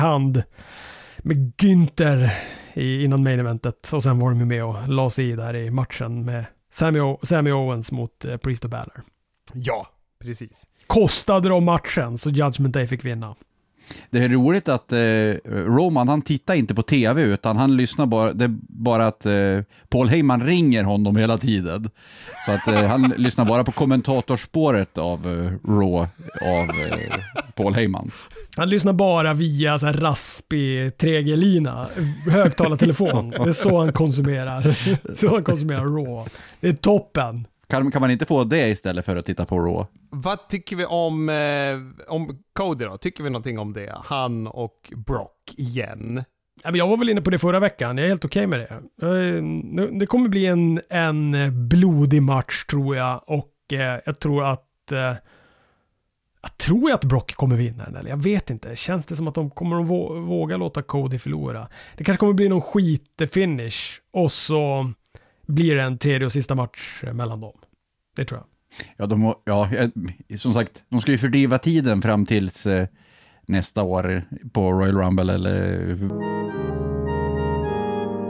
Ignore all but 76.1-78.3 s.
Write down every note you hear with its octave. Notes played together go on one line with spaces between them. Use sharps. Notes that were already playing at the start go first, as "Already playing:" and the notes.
Already playing: G#2 E3 G#3
A#4 A#5
D#2 C#3 G#3 G4 G5
A#4 A#5
A#4 A#5
G#2 G3 A#3 G#4 G#5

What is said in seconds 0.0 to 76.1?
hand med Günther i, innan main eventet. Och sen var de ju med och la sig i där i matchen med Sami, o- Sami Owens mot eh, Priest och Balor. Ja, precis. Kostade de matchen så Judgment Day fick vinna. Det är roligt att eh, Roman, han tittar inte på tv, utan han lyssnar bara, det är bara att eh, Paul Heyman ringer honom hela tiden. Så att eh, han lyssnar bara på kommentatorspåret av eh, Raw av eh, Paul Heyman. Han lyssnar bara via så här raspig 3G-lina, högtalartelefon. Det är så han konsumerar. Så han konsumerar Raw. Det är toppen. Kan, kan man inte få det istället för att titta på Raw? Vad tycker vi om, eh, om Cody då? Tycker vi någonting om det? Han och Brock igen. Ja, men Jag var väl inne på det förra veckan. Jag är helt okej med det. Nu- Det kommer bli en, en blodig match tror jag. Och eh, jag tror att... eh, Jag tror att Brock kommer vinna den, eller jag vet inte. Känns det som att de kommer att vå- våga låta Cody förlora? Det kanske kommer bli någon skit-finish. Och så blir det en tredje och sista match eh, mellan dem. Det tror jag. Ja, de, må- ja, eh, som sagt, de ska ju fördriva tiden fram tills eh, nästa år på Royal Rumble eller